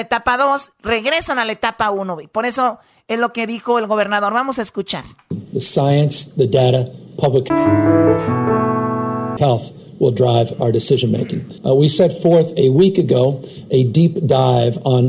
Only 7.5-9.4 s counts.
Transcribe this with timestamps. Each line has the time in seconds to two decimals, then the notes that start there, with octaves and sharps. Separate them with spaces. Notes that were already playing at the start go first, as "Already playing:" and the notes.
Already playing: D3 E4
7.65 G#2
7.86 E3
8.07 A4
8.27 B2
8.47 A3